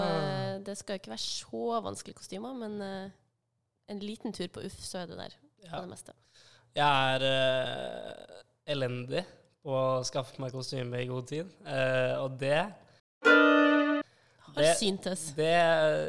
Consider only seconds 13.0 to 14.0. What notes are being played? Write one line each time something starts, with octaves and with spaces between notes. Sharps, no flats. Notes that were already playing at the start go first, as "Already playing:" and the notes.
D4 A#4 B4 D5 D#5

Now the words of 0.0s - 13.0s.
eh, det skal jo ikke være så vanskelige kostymer, men eh, en liten tur på Uff, så er det der på Ja. det meste. Jeg er eh, elendig å skaffe meg kostyme i god tid, eh, og det